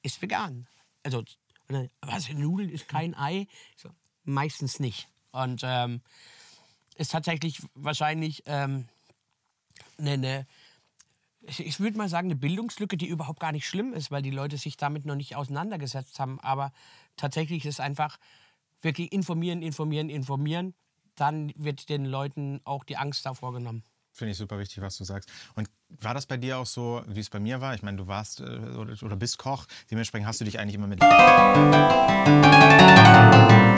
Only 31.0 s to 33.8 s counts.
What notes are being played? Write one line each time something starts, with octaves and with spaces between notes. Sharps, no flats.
D4 F5
D#5
B3 C5
C#5
G3
D3
E4 G5
C4
G3
D3
C#4 G5
G#5
A3 G5
A5
F#3 A#5
A5
A2 G5
F#5
A#2
C4
G3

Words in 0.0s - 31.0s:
ist vegan. Also, was, Nudeln ist kein Ei? So, meistens nicht. Und ähm, ist tatsächlich wahrscheinlich ähm, eine, ne, ich würde mal sagen, eine Bildungslücke, die überhaupt gar nicht schlimm ist, weil die Leute sich damit noch nicht auseinandergesetzt haben. Aber tatsächlich ist es einfach wirklich informieren, informieren, informieren. Dann wird den Leuten auch die Angst davor genommen. Finde ich super wichtig, was du sagst. Und war das bei dir auch so, wie es bei mir war? Ich meine, du warst äh, oder bist Koch, dementsprechend hast du dich eigentlich immer mit